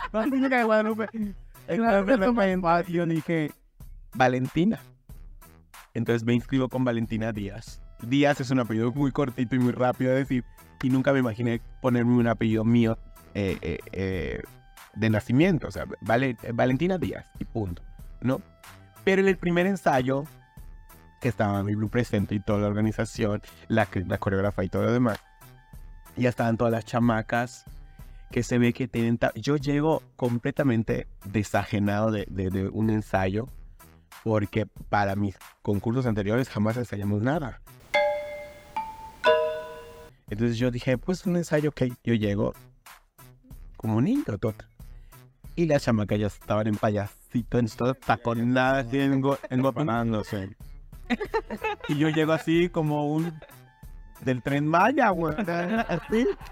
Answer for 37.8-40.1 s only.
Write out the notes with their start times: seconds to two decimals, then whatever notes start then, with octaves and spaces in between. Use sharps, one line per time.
37.94 D5 G#5 G#6 C7
38.76 A5
39.24 A#4 D#5 B5 F#6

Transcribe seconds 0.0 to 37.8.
Basílica de Guadalupe. Entonces, yo dije, Valentina. Entonces me inscribo con Valentina Díaz. Díaz es un apellido muy cortito y muy rápido de decir. Y nunca me imaginé ponerme un apellido mío eh, eh, eh, de nacimiento. O sea, Vale- Valentina Díaz y punto. ¿No? Pero en el primer ensayo, que estaba mi Blue presente y toda la organización, la, la coreógrafa y todo lo demás, ya estaban todas las chamacas que se ve que tienen... Yo llego completamente desajenado de, de- de un ensayo porque para mis concursos anteriores jamás ensayamos nada.